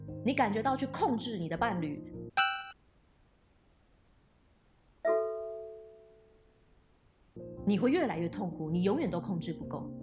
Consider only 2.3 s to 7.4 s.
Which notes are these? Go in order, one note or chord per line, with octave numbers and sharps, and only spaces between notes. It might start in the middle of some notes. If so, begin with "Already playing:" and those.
G5 E6 F#6
F#4 A4 B4 E5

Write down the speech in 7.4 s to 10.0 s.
你会越来越痛苦，你永远都控制不够，